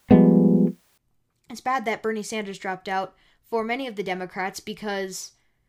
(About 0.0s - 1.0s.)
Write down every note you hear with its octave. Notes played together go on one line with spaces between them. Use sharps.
F3 G3 G#3 B3